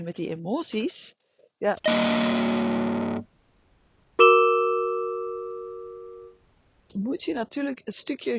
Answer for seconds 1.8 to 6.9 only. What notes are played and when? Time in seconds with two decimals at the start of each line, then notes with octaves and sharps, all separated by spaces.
1.86 G2 A#3 D#5
4.19 F#4 A#4 D6 E6 E7 G7